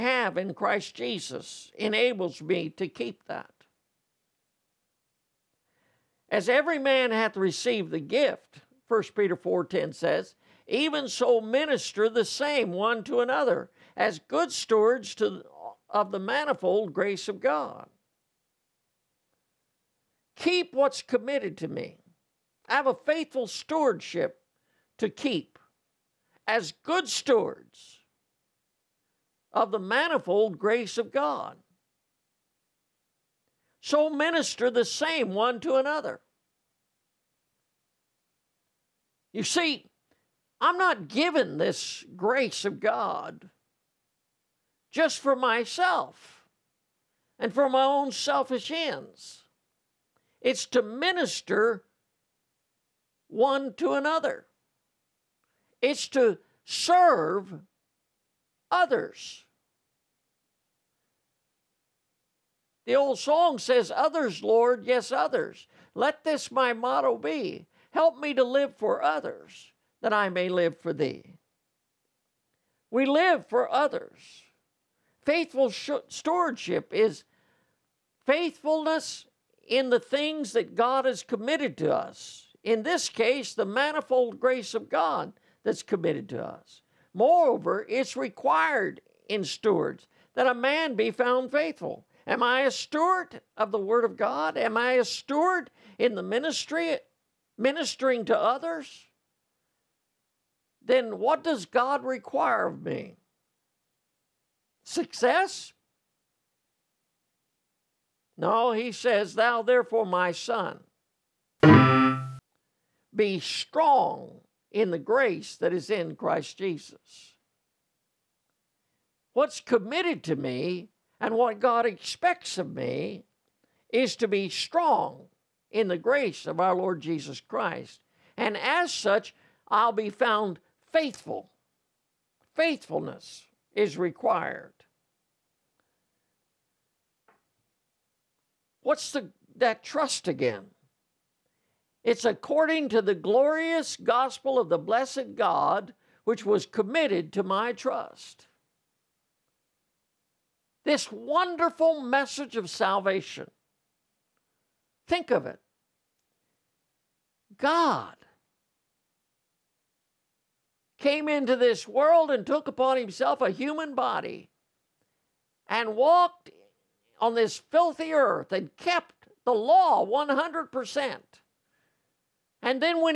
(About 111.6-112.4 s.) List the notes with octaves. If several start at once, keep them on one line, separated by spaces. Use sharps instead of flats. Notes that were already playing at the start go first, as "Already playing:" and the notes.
D#3
A2
C3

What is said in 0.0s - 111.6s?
have in Christ Jesus enables me to keep that. As every man hath received the gift, 1 Peter 4:10 says, even so minister the same one to another as good stewards to, of the manifold grace of God. Keep what's committed to me. I have a faithful stewardship to keep as good stewards of the manifold grace of God. so minister the same one to another. You see, I'm not given this grace of God just for myself and for my own selfish ends. It's to minister one to another, it's to serve others. The old song says, Others, Lord, yes, others. Let this my motto be. Help me to live for others, that I may live for thee. We live for others. Faithful stewardship is faithfulness in the things that God has committed to us. In this case, the manifold grace of God that's committed to us. Moreover, it's required in stewards that a man be found faithful. Am I a steward of the Word of God? Am I a steward in the ministry, ministering to others? Then what does God require of me? Success? No, he says, Thou therefore, my son,